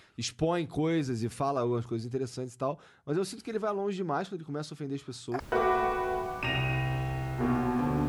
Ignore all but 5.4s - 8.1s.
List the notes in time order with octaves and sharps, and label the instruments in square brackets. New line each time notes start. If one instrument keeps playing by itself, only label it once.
[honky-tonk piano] A3 F#4 B4 [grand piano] F#5 G5 D6
[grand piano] C2 A#6 [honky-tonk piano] D#7 F7
[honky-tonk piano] D#2 B2
[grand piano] D2 D3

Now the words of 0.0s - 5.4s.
expõe coisas e fala algumas coisas interessantes e tal. Mas eu sinto que ele vai longe demais quando ele começa a ofender as pessoas.